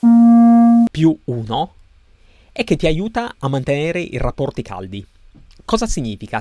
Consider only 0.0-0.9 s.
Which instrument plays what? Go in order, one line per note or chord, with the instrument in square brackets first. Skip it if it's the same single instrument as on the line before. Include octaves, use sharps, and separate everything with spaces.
[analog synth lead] A#3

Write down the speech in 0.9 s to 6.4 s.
più 1, è che ti aiuta a mantenere i rapporti caldi. Cosa significa?